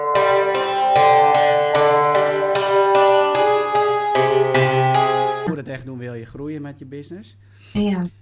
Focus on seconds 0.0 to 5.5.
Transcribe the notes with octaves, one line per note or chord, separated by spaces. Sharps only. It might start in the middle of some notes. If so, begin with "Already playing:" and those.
Already playing: D3
G3
C4
D3
D3
D3
G3
G3
D4
G#4
G#4
C3
C3
G#4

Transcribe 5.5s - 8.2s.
moet het echt doen, wil je groeien met je business. ja.